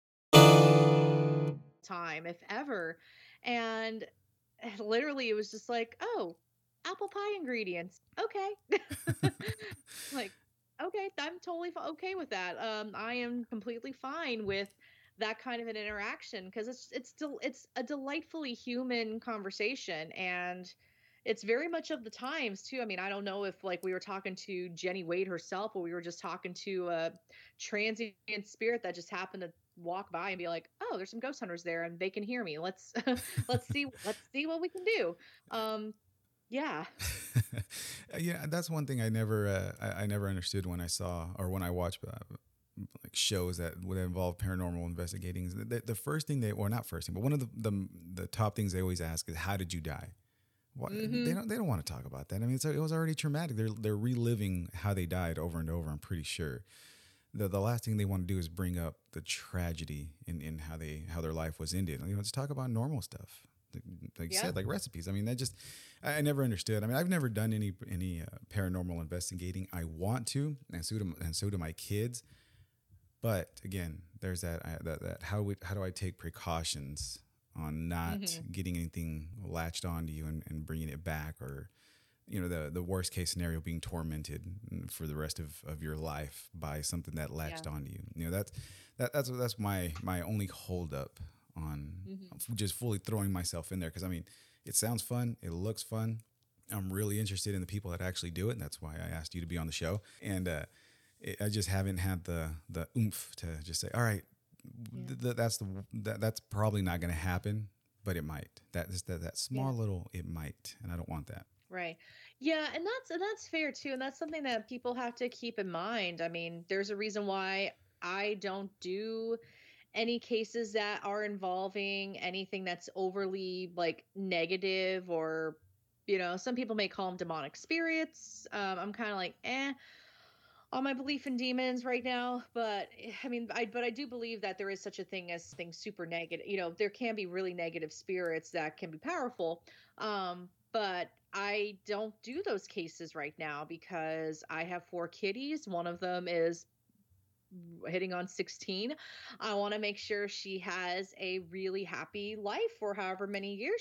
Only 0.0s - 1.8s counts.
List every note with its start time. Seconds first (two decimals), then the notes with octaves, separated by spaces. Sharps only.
0.33 D3 E3 D4 D#4 F4 B4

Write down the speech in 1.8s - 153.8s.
time, if ever. And literally, it was just like, oh, apple pie ingredients. Okay. like, okay, I'm totally okay with that. Um, I am completely fine with that kind of an interaction because it's it's still it's a delightfully human conversation and it's very much of the times too. I mean, I don't know if like we were talking to Jenny Wade herself or we were just talking to a transient spirit that just happened to walk by and be like, "Oh, there's some ghost hunters there and they can hear me. Let's let's see let's see what we can do." Um yeah. yeah, that's one thing I never uh, I, I, never understood when I saw or when I watched uh, like shows that would involve paranormal investigating. The, the first thing they, or not first thing, but one of the, the, the top things they always ask is, "How did you die?" What, mm-hmm. They don't they don't want to talk about that. I mean, it was already traumatic. They're they're reliving how they died over and over. I'm pretty sure. The the last thing they want to do is bring up the tragedy in, in how they how their life was ended. You know, let's talk about normal stuff. Like you yeah. said, like recipes. I mean, that just I, I, never understood. I mean, I've never done any any uh, paranormal investigating. I want to, and so do and so do my kids but again, there's that that, that how we, how do I take precautions on not mm-hmm. getting anything latched onto you and, and bringing it back or you know the the worst case scenario being tormented for the rest of, of your life by something that latched yeah. onto you you know that's that, that's that's my my only holdup on mm-hmm. just fully throwing myself in there because i mean it sounds fun it looks fun i'm really interested in the people that actually do it and that's why i asked you to be on the show and uh I just haven't had the the oomph to just say, all right, yeah. th- that's the that, that's probably not going to happen, but it might. That is that that small yeah. little it might, and I don't want that. Right. Yeah, and that's and that's fair too, and that's something that people have to keep in mind. I mean, there's a reason why I don't do any cases that are involving anything that's overly like negative or you know some people may call them demonic spirits um, i'm kind of like eh on my belief in demons right now, but I mean, I but I do believe that there is such a thing as things super negative. You know, there can be really negative spirits that can be powerful. Um, but I don't do those cases right now because I have four kitties. One of them is hitting on 16. I want to make sure she has a really happy life for however many years